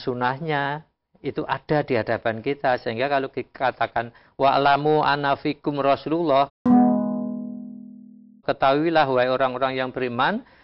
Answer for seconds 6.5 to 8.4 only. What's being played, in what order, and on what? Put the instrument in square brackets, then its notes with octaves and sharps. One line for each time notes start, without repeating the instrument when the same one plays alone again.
[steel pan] G#3 B3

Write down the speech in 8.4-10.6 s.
ketahuilah wahai orang-orang yang beriman,